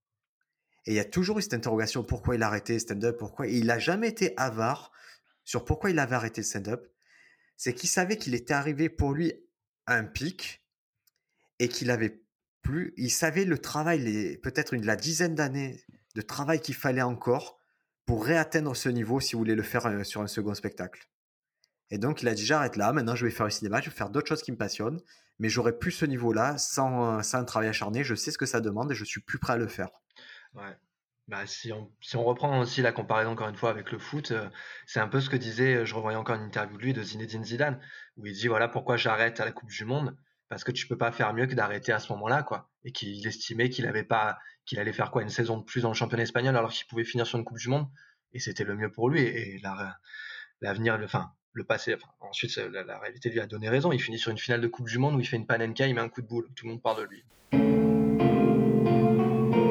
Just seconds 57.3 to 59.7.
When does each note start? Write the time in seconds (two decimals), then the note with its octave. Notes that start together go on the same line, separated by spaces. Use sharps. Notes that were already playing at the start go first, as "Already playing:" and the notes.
57.53 D#2 C#3 A3 C#4
58.19 C#2 C3 D#3 A3 F4
58.86 C2 A#2 A3 F4
59.19 F#4
59.52 F3 A3 A#4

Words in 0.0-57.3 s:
Et il y a toujours eu cette interrogation pourquoi il a arrêté le stand-up, pourquoi il a jamais été avare sur pourquoi il avait arrêté le stand-up. C'est qu'il savait qu'il était arrivé pour lui à un pic et qu'il avait plus, il savait le travail, peut-être une la dizaine d'années de travail qu'il fallait encore pour réatteindre ce niveau si vous voulez le faire euh, sur un second spectacle. Et donc il a dit j'arrête là, maintenant je vais faire le cinéma, je vais faire d'autres choses qui me passionnent, mais j'aurais plus ce niveau-là sans, euh, un travail acharné, je sais ce que ça demande et je suis plus prêt à le faire. Ouais. Bah, si on, reprend aussi la comparaison encore une fois avec le foot, euh, c'est un peu ce que disait, euh, je revoyais encore une interview de lui de Zinedine Zidane, où il dit voilà pourquoi j'arrête à la Coupe du Monde, parce que tu peux pas faire mieux que d'arrêter à ce moment-là, quoi. Et qu'il estimait qu'il avait pas, qu'il allait faire quoi, une saison de plus dans le championnat espagnol alors qu'il pouvait finir sur une Coupe du Monde, et c'était le mieux pour lui. Et la- l'avenir, le, enfin, le passé, enfin, ensuite la, la réalité lui a donné raison. Il finit sur une finale de Coupe du Monde où il fait une panenka, il met un coup de boule, tout le monde parle de lui.